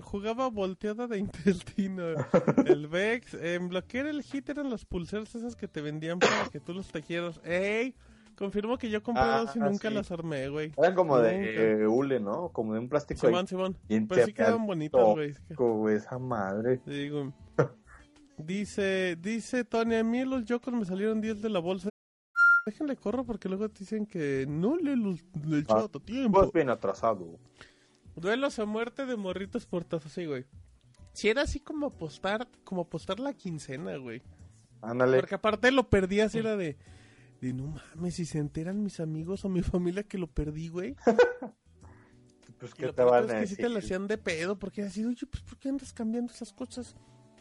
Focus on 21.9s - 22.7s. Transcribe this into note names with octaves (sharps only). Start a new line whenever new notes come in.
F6